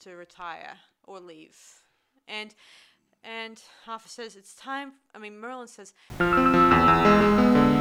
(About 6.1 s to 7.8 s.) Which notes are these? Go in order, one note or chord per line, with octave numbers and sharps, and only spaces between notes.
F3 F6
E6
C4
E6
F3
E2 E6
E2
G#3
G#3
B3
D3